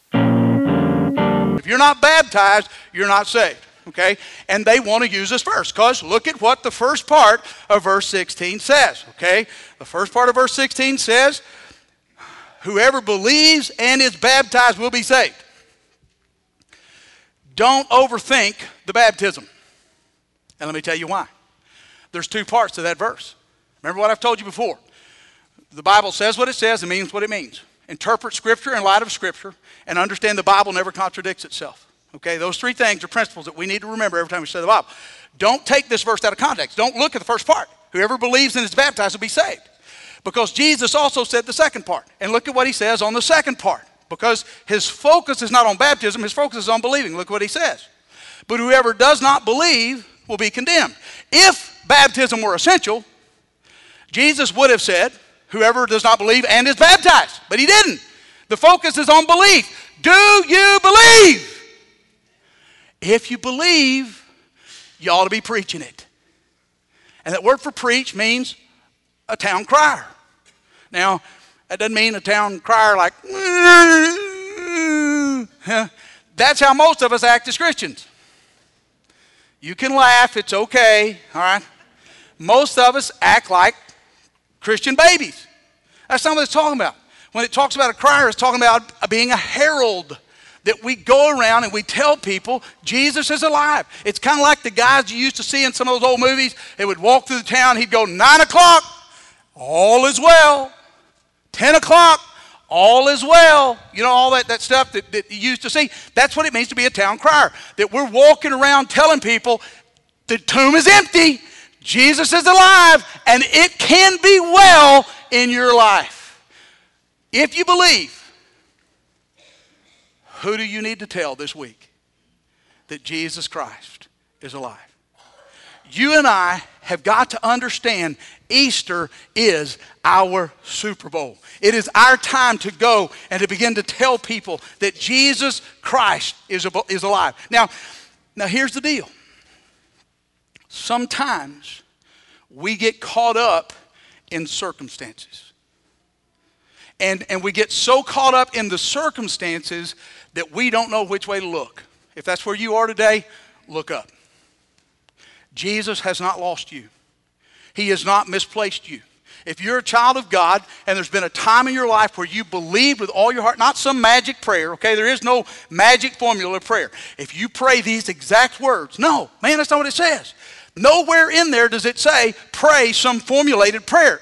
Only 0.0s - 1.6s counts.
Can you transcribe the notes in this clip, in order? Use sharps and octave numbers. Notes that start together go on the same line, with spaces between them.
A#2 F3 A#3 C#4
F2 D3 G3 A#3
F2 D3 G3 A#3 D4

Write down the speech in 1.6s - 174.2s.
If you're not baptized, you're not saved. Okay? And they want to use this verse because look at what the first part of verse 16 says. Okay? The first part of verse 16 says, Whoever believes and is baptized will be saved. Don't overthink the baptism. And let me tell you why. There's two parts to that verse. Remember what I've told you before. The Bible says what it says and means what it means. Interpret Scripture in light of Scripture and understand the Bible never contradicts itself. Okay, those three things are principles that we need to remember every time we study the Bible. Don't take this verse out of context. Don't look at the first part. Whoever believes and is baptized will be saved. Because Jesus also said the second part. And look at what he says on the second part. Because his focus is not on baptism, his focus is on believing. Look what he says. But whoever does not believe will be condemned. If baptism were essential, Jesus would have said, Whoever does not believe and is baptized. But he didn't. The focus is on belief. Do you believe? If you believe, you ought to be preaching it. And that word for preach means a town crier. Now, that doesn't mean a town crier like, that's how most of us act as Christians. You can laugh, it's okay, all right? Most of us act like Christian babies. That's not what it's talking about. When it talks about a crier, it's talking about being a herald that we go around and we tell people Jesus is alive. It's kind of like the guys you used to see in some of those old movies. They would walk through the town, he'd go, Nine o'clock, all is well. Ten o'clock, all is well. You know, all that, that stuff that, that you used to see. That's what it means to be a town crier. That we're walking around telling people the tomb is empty, Jesus is alive, and it can be well in your life. If you believe, who do you need to tell this week that Jesus Christ is alive? You and I have got to understand Easter is our Super Bowl. It is our time to go and to begin to tell people that Jesus Christ is, is alive. Now, now here's the deal. Sometimes we get caught up in circumstances. And, and we get so caught up in the circumstances that we don't know which way to look. If that's where you are today, look up. Jesus has not lost you, He has not misplaced you. If you're a child of God and there's been a time in your life where you believed with all your heart, not some magic prayer, okay? There is no magic formula of prayer. If you pray these exact words, no, man, that's not what it says. Nowhere in there does it say pray some formulated prayer.